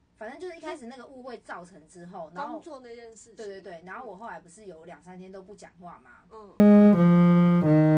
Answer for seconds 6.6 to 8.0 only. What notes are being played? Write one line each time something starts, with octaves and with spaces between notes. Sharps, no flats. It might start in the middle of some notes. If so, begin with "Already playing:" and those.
Already playing: G#3
F3
D#3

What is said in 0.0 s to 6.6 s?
反正就是一开始那个误会造成之后，然后工作那件事情，对对对，然后我后来不是有两三天都不讲话嘛，嗯。